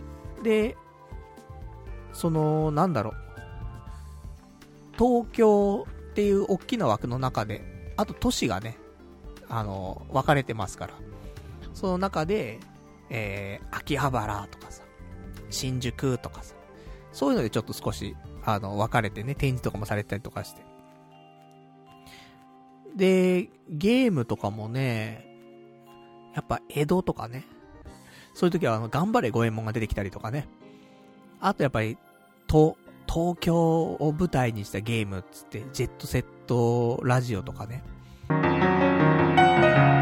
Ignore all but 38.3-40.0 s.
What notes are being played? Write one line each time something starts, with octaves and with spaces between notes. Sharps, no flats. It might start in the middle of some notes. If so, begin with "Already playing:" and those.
Already playing: D#3 F#3 C#4
F2
F#3
C#4
D#3
F2
F3 F#5
C#2
D#5
C#3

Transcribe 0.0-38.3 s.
で、その、なんだろう、東京っていう大きな枠の中で、あと都市がね、あの、分かれてますから。その中で、えー、秋葉原とかさ、新宿とかさ、そういうのでちょっと少し、あの、分かれてね、展示とかもされたりとかして。で、ゲームとかもね、やっぱ江戸とかね、そういう時はあの、頑張れ五右衛門が出てきたりとかね。あとやっぱり、と、東京を舞台にしたゲームっつって、ジェットセットラジオとかね、